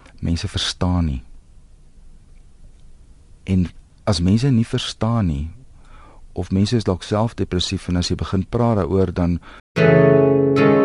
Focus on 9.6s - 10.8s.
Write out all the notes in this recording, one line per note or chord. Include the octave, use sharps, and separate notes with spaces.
F#2 C#3 E3 A3 C#4
D#3 G#3 C#4 F4 A4